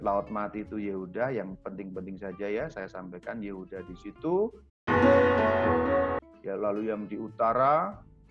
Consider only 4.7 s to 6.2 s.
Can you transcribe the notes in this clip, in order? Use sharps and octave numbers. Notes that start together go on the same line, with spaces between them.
F#1 E2 B2 B3
C#4
B3
A3
E1 E2 B2
C#4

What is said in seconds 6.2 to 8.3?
ya lalu yang di utara